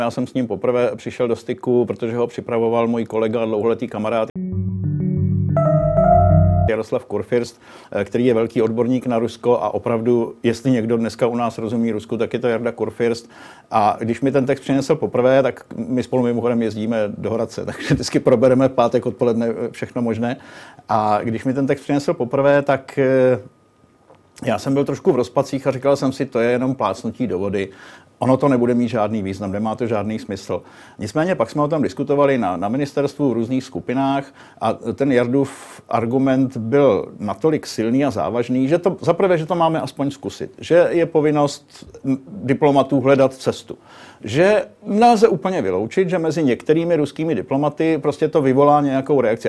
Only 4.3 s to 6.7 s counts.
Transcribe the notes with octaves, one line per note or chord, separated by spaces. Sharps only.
F#3
G2
G2
D3
F#3
G2
G2
D3
E5
D#3 D#5
G#1
F#3 E5
F5
F#2 E5
D#3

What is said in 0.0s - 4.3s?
Já jsem s ním poprvé přišel do styku, protože ho připravoval můj kolega, dlouholetý kamarád